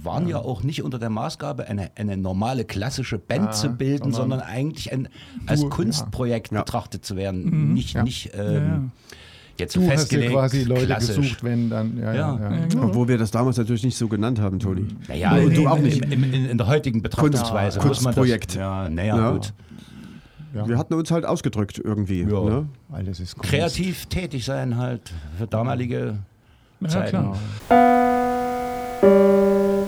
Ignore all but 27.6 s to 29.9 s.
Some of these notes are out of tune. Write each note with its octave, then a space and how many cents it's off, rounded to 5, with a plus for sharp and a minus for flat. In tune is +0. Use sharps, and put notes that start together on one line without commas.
B3 +0 F5 +0
G3 +20 D5 -45